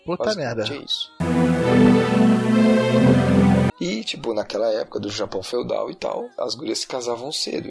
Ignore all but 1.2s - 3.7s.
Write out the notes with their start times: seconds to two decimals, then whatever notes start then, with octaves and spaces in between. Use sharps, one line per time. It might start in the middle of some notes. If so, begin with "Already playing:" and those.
Already playing: F2 E3 B3
1.58 B2 G3 B3 A4
2.04 B2 A3
2.50 B2 A3 C5
2.96 F2 C3 G3 B3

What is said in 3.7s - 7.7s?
E, tipo, naquela época do Japão feudal e tal, as gurias se casavam cedo.